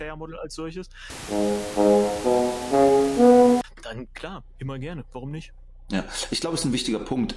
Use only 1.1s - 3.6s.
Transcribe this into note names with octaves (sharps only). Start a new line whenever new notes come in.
G#2
G#2
B2
C#3
B3